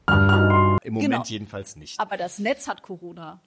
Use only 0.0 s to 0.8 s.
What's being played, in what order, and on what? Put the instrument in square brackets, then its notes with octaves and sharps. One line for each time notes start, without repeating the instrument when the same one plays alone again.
[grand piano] G2 F6
F6
D#4
C6